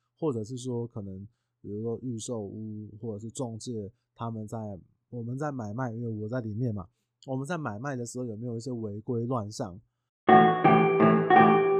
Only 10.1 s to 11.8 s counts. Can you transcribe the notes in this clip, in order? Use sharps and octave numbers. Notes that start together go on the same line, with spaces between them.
A2 E3 F#4
A2 E3 G4
A2 E3
F#4
A2 E3 G4